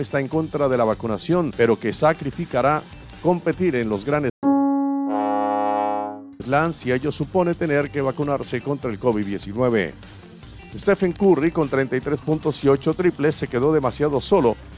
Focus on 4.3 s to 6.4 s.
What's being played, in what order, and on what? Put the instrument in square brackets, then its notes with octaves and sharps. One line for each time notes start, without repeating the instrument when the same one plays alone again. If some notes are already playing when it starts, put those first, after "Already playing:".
[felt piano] C#4
[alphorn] G#2